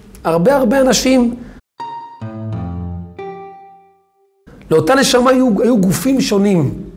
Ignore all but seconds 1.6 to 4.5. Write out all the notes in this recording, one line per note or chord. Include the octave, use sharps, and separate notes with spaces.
A#5
A2
F2
G4